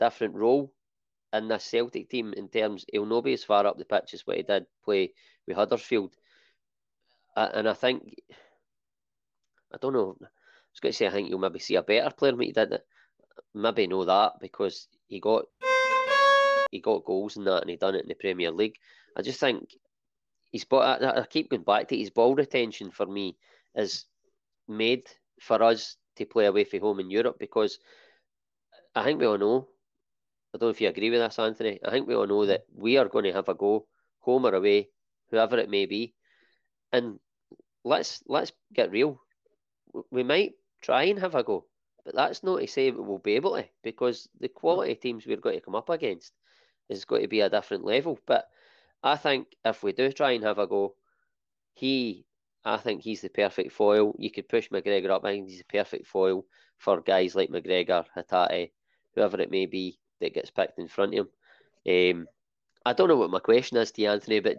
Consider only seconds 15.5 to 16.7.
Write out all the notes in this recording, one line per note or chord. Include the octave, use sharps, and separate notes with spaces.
C5
C#5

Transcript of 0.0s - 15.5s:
different role in this Celtic team in terms he'll not be as far up the pitch as what he did play with Huddersfield. Uh, and I think I don't know. I was going to say I think you'll maybe see a better player than he did. It. Maybe know that because he got